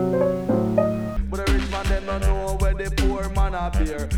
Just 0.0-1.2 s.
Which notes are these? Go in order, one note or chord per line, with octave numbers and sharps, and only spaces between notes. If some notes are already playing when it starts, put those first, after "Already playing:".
Already playing: C3 F#3
C5
C#5
A2 F#3 C5
D#5